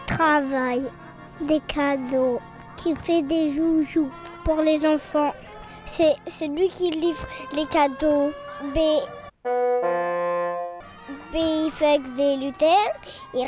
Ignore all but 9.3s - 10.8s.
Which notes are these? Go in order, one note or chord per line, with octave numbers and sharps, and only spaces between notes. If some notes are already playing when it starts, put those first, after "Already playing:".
B3
F3